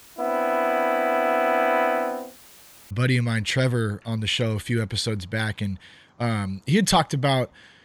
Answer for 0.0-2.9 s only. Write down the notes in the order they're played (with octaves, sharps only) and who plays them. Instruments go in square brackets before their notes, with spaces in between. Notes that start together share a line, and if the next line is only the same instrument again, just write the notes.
[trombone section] B3 C4 D4 E4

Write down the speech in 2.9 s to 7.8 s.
buddy of mine, Trevor, on the show a few episodes back, and um, he had talked about